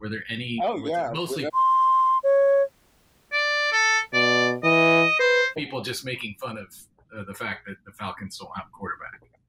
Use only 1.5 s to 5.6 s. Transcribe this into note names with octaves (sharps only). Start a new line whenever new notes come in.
C6
C#5
D5
A4
B2 D5
E3 D#5
B4 C5